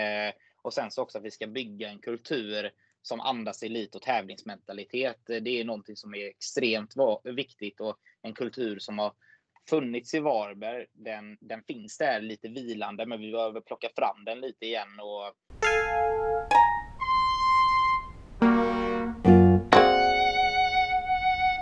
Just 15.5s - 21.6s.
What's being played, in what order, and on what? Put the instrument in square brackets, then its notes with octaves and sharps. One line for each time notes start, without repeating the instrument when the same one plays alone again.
[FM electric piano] A4 F5 G#5
[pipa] G#5 A#5
[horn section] C6
[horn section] G3 F#4 [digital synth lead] A#3
[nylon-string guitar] F#2 A#3 F4
[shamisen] A#3 C4 F#4 [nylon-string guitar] G#4 D5 [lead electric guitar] F#5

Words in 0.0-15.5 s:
Och sen så också att vi ska bygga en kultur som andas elit och tävlingsmentalitet. Eh, det är någonting som är extremt viktigt och en kultur som har funnits i Varberg. Den, den finns där lite vilande, men vi behöver plocka fram den lite igen och